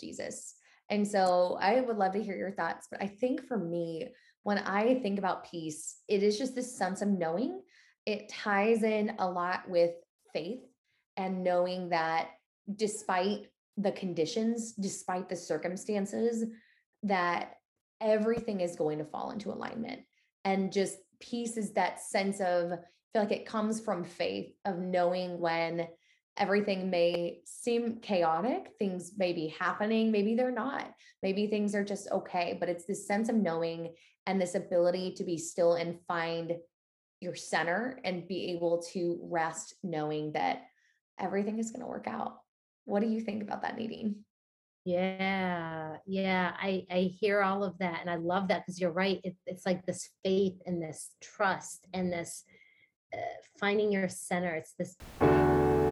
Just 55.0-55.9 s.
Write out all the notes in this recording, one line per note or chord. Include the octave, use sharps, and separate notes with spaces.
E2 D3 A3 F#4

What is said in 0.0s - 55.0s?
Jesus. And so I would love to hear your thoughts. But I think for me, when I think about peace, it is just this sense of knowing it ties in a lot with faith and knowing that despite the conditions, despite the circumstances, that everything is going to fall into alignment. And just peace is that sense of, I feel like it comes from faith of knowing when everything may seem chaotic, things may be happening, maybe they're not, maybe things are just okay, but it's this sense of knowing and this ability to be still and find your center and be able to rest knowing that everything is going to work out. What do you think about that, Nadine? Yeah, yeah, I I hear all of that, and I love that because you're right. It, it's like this faith and this trust and this finding your center. It's this